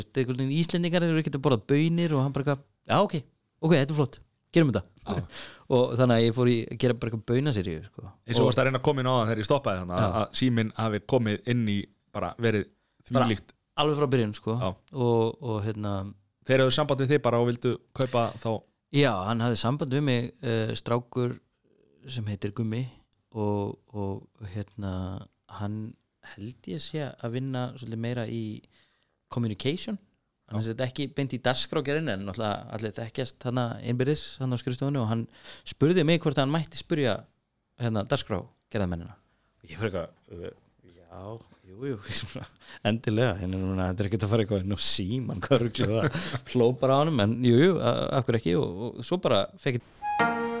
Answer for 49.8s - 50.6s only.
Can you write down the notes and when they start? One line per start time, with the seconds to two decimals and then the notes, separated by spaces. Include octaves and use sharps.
50.02 G#5
50.19 A#3
50.34 A#4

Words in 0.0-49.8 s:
veist, einhvern veginn Íslendingar eru ekki að borða baunir og hann bara, já, ok, ok, þetta er flott gerum þetta. Og þannig að ég fór í að gera bara eitthvað baunaserju sko. eins og varst að reyna að koma inn á það þegar ég stoppaði þannig að, að síminn hafi komið inn í bara verið þvílíkt alveg frá byrjun sko. Og, og hérna þeir eru samband við þig bara og vildu kaupa þá Já, hann hafði samband við mig uh, strákur sem heitir Gummi og, og hérna hann held ég sé að vinna svolítið meira í communication hann er ekki beint í dagskrágerinn en allir þekkjast hann einbyrðis hann á skrifstofunni og hann spurði mig hvort hann mætti spurja hérna dagskrá gerðamennina og ég fyrir eitthvað já, jú, jú endilega, hérna núna, þetta er ekki að fara eitthvað nú síman, hvað rugglu það? Hló bara á honum, en jú, jú, af hverju ekki og, og svo bara fekk